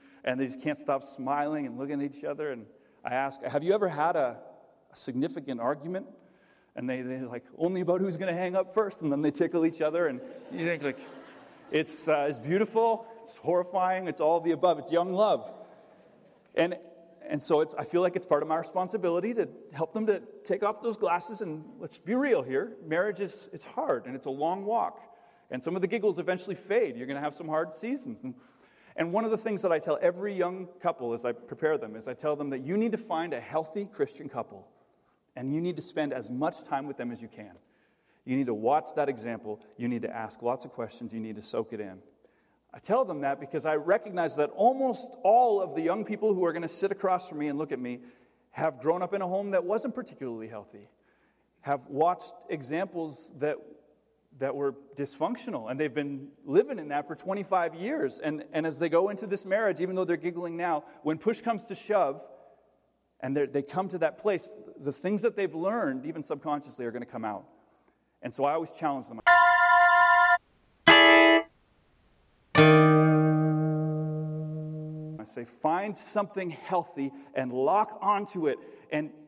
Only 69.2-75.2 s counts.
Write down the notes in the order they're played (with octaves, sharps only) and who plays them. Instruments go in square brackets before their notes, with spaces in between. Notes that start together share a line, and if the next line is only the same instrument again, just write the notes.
[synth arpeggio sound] F5 B5 C6 F6 A6
[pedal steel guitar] E4 G#4 A4 D5
[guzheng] D#3 D5